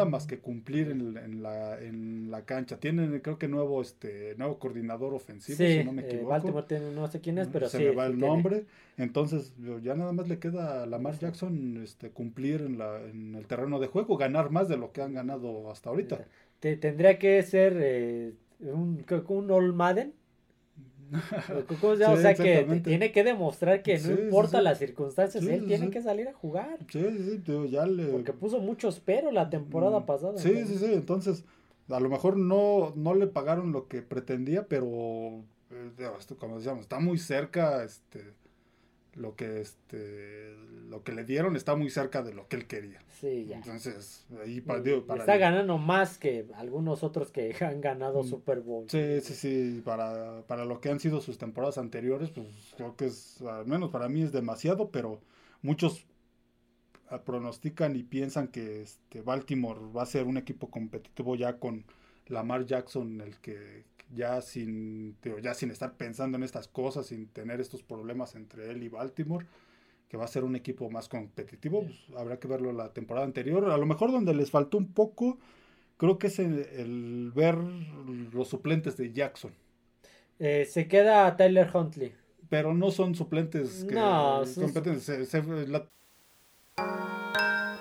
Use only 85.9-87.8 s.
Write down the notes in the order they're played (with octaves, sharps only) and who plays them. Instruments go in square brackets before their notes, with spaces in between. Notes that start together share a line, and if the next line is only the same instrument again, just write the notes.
[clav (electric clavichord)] F#3 G#3 [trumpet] A#4 [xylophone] G#5
[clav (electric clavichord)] G#3 [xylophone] D#5 A#5 [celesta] G6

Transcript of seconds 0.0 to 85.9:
más que cumplir en, en la, en la cancha. Tienen, creo que nuevo, este, nuevo coordinador ofensivo, Sí, si no me eh, equivoco. Baltimore tiene, no sé quién es, pero Se sí. me va el tiene. nombre. Entonces, ya nada más le queda a Lamar Jackson este, cumplir en, la, en el terreno de juego, ganar más de lo que han ganado hasta ahorita. Te- tendría que ser eh, un, un All Madden. ¿Cómo se llama? Sí, o sea que tiene que demostrar que no Sí, sí, importa sí. las circunstancias, él tiene que salir a jugar. Sí, sí, digo, ya le... Porque puso muchos pero la temporada Mm, pasada. Sí, entonces. sí, sí. Entonces, a lo mejor no, no le pagaron lo que pretendía, pero eh, como decíamos, está muy cerca, este, lo que, este, lo que le dieron está muy cerca de lo que él quería. Sí, ya. Entonces, ahí digo, para está ganando más que algunos otros que han ganado Mm, Super Bowl. Sí, sí, sí, para, para lo que han sido sus temporadas anteriores, pues creo que es, al menos para mí es demasiado, pero muchos ah, pronostican y piensan que este Baltimore va a ser un equipo competitivo ya con Lamar Jackson, el que ya sin, digo, ya sin estar pensando en estas cosas, sin tener estos problemas entre él y Baltimore, que va a ser un equipo más competitivo, pues, habrá que verlo la temporada anterior, a lo mejor donde les faltó un poco, creo que es el, el ver los suplentes de Jackson. Eh, se queda Tyler Huntley. Pero no son suplentes que No, son- competen. Se, se- la-